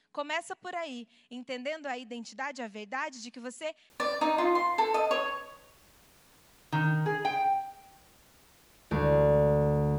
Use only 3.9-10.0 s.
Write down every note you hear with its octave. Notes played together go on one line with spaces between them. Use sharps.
D5
D#4
F4
C6
A4
D#5
C#5
D#3
G#4
G5
D2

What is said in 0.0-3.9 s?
Começa por aí, entendendo a identidade, a verdade de que você